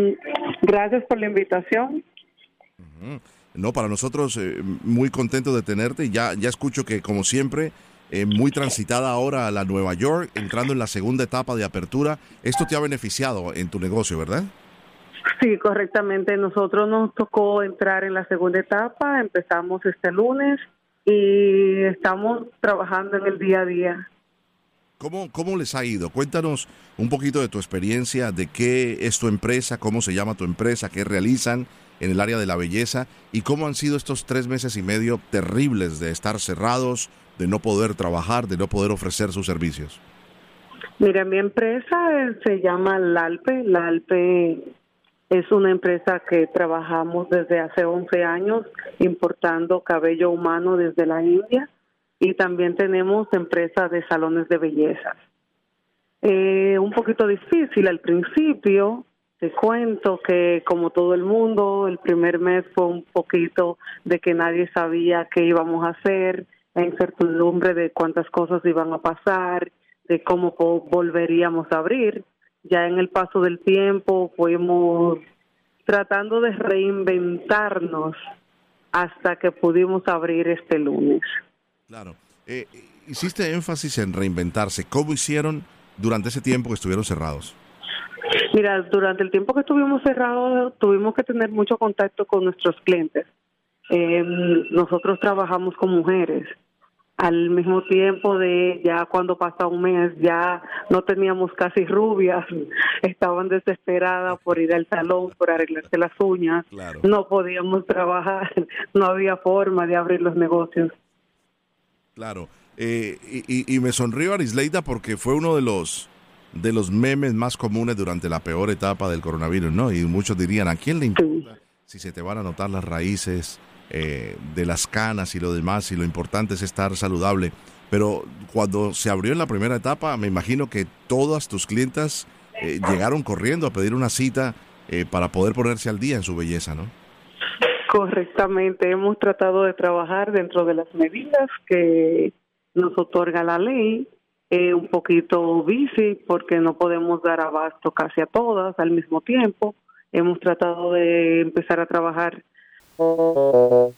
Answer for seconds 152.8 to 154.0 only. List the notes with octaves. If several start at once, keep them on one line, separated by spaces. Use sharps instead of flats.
E3
E3
C#3
B2
B2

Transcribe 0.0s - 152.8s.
gracias por la invitación. No, para nosotros eh, muy contento de tenerte. Ya, ya escucho que, como siempre, eh, muy transitada ahora a la Nueva York, entrando en la segunda etapa de apertura. Esto te ha beneficiado en tu negocio, ¿verdad? Sí, correctamente. Nosotros nos tocó entrar en la segunda etapa. Empezamos este lunes y estamos trabajando en el día a día. ¿Cómo, ¿Cómo les ha ido? Cuéntanos un poquito de tu experiencia, de qué es tu empresa, cómo se llama tu empresa, qué realizan en el área de la belleza y cómo han sido estos tres meses y medio terribles de estar cerrados, de no poder trabajar, de no poder ofrecer sus servicios. Mira, mi empresa se llama Lalpe. Lalpe es una empresa que trabajamos desde hace 11 años importando cabello humano desde la India y también tenemos empresas de salones de belleza. Eh, un poquito difícil al principio, te cuento que como todo el mundo, el primer mes fue un poquito de que nadie sabía qué íbamos a hacer, la incertidumbre de cuántas cosas iban a pasar, de cómo volveríamos a abrir. Ya en el paso del tiempo fuimos tratando de reinventarnos hasta que pudimos abrir este lunes. Claro. Eh, hiciste énfasis en reinventarse. ¿Cómo hicieron durante ese tiempo que estuvieron cerrados? Mira, durante el tiempo que estuvimos cerrados tuvimos que tener mucho contacto con nuestros clientes. Eh, nosotros trabajamos con mujeres. Al mismo tiempo de ya cuando pasa un mes ya no teníamos casi rubias, estaban desesperadas por ir al salón, por arreglarse las uñas, no podíamos trabajar, no había forma de abrir los negocios. Claro. Eh, y, me sonrió Arisleida porque fue uno de los de los memes más comunes durante la peor etapa del coronavirus, ¿no? Y muchos dirían, ¿a quién le importa si se te van a notar las raíces eh, de las canas y lo demás? Y lo importante es estar saludable. Pero cuando se abrió en la primera etapa, me imagino que todas tus clientas eh, llegaron corriendo a pedir una cita para poder ponerse al día en su belleza, ¿no? Correctamente, hemos tratado de trabajar dentro de las medidas que nos otorga la ley, eh, un poquito bici porque no podemos dar abasto casi a todas al mismo tiempo. Hemos tratado de empezar a trabajar